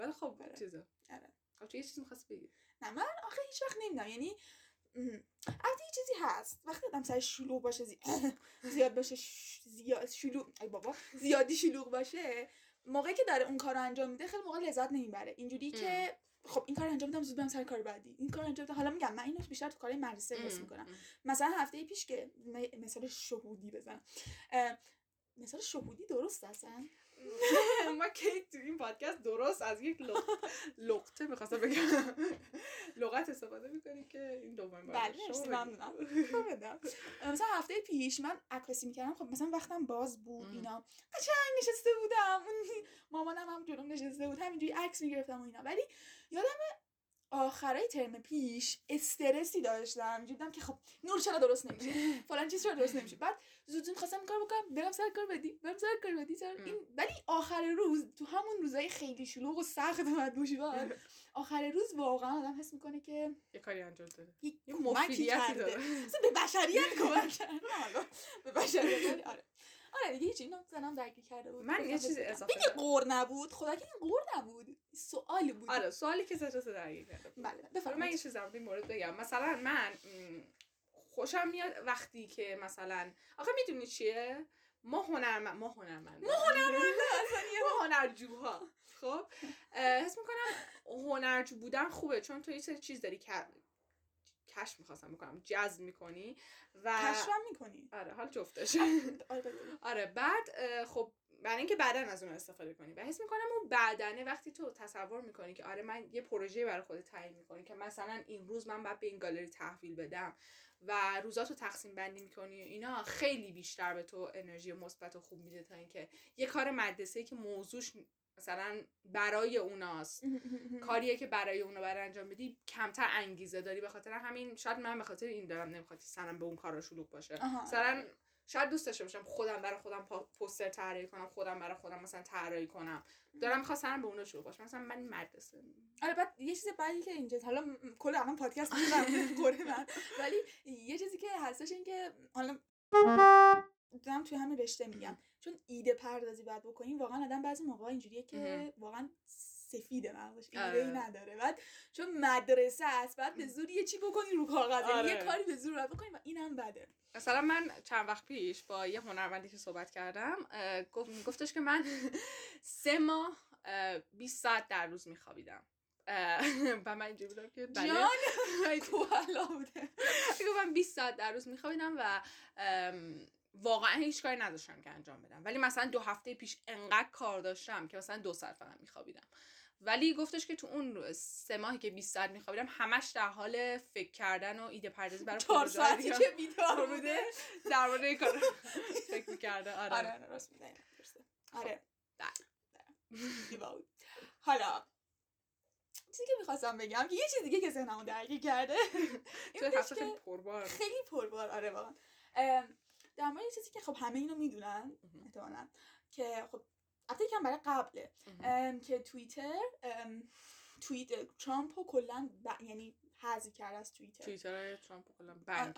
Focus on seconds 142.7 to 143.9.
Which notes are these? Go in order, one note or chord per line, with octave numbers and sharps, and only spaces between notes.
G#4
A#3
G4